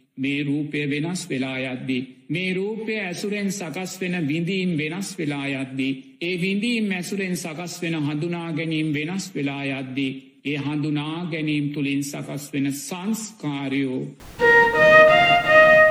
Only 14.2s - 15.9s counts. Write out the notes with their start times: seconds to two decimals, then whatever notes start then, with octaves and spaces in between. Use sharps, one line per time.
14.41 A#4
14.77 D#5
15.11 F5
15.47 D#5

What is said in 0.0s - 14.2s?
මේ රූපය වෙනස් වෙලා යද්දී. මේ රූපය ඇසුරෙන් සකස් වෙන විඳීන් වෙනස් වෙලා යද්දී. ඒ විඳීම් ඇසුරෙන් සකස් වෙන හඳුනා ගැනීම් වෙනස් වෙලා යද්දී. ඒ හඳුනා ගැනීම් තුළින් සකස් වෙන සංස්කාරයෝ